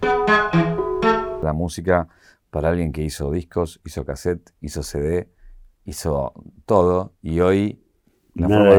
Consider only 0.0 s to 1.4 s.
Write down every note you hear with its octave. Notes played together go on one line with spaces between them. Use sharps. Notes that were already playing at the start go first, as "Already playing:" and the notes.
B3 G#4
G#3
E3
F#4
A3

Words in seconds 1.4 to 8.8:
la música para alguien que hizo discos, hizo cassette, hizo CD, hizo todo y hoy... Nada